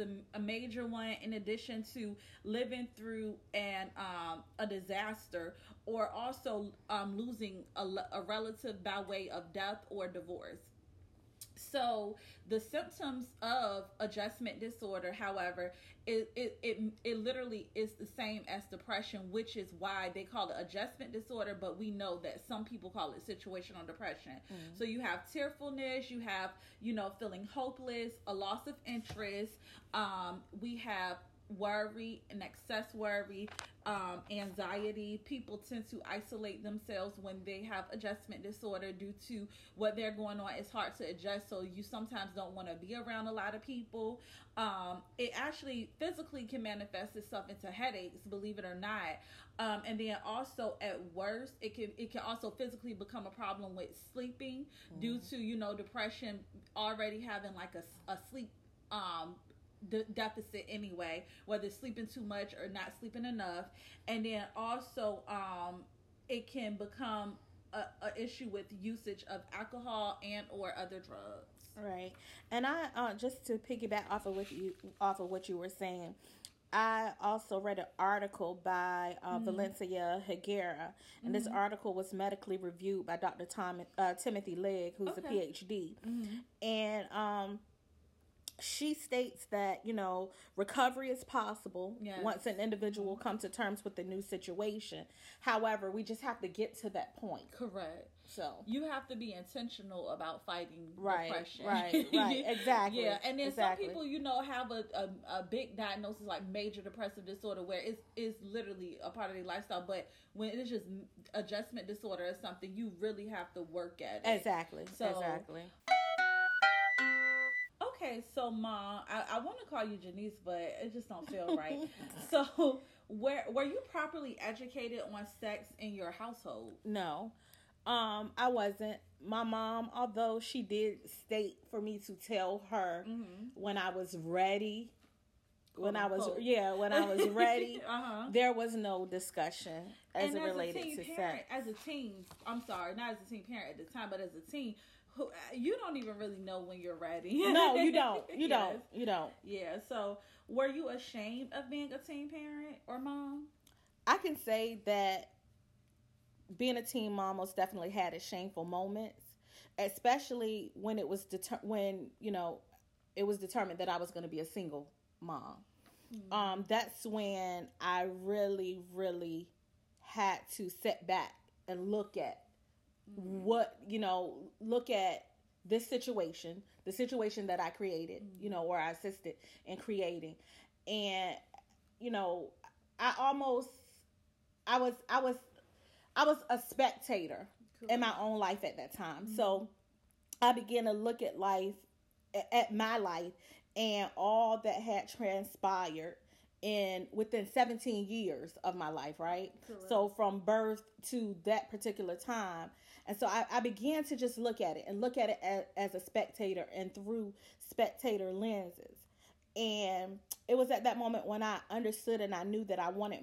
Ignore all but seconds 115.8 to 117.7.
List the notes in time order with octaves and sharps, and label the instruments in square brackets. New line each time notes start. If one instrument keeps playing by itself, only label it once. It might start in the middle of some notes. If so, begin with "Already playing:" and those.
[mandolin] E5 F#5
[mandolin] F#4 [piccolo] F#6
[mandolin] D#5 G5 F6 [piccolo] B6
[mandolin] C4 F#6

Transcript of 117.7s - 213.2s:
Okay, so mom, I, I want to call you Jenise, but it just don't feel right. so, where were you properly educated on sex in your household? No. Um, I wasn't. My mom, although she did state for me to tell her mm-hmm. when I was ready, when I was yeah, when I was ready, uh-huh. there was no discussion as and it as related to parent, sex. As a teen, I'm sorry, not as a teen parent at the time, but as a teen, who you don't even really know when you're ready. no, you don't. You yes. don't. You don't. Yeah. So, were you ashamed of being a teen parent or mom? I can say that being a teen mom most definitely had its shameful moments, especially when it was deter- when you know it was determined that I was going to be a single mom. Mm-hmm. Um, that's when I really, really had to sit back and look at mm-hmm. what you know, look at this situation, the situation that I created, mm-hmm. you know, or I assisted in creating, and you know, I almost, I was, I was I was a spectator cool. in my own life at that time. Mm-hmm. So I began to look at life, at my life, and all that had transpired in within 17 years of my life, right? Correct. So from birth to that particular time. And so I, I, began to just look at it and look at it as, as a spectator and through spectator lenses. And it was at that moment when I understood and I knew that I wanted